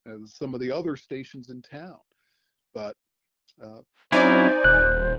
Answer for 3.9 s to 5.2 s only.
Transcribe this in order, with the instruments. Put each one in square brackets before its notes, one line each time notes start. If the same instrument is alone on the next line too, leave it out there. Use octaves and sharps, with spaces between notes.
[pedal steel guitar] F#3 C#4 E4 [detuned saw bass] C4 [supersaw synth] D#4 D5 G#5 [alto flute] C5
[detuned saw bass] D#1 [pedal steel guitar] F#6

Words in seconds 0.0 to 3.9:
as some of the other stations in town. But uh,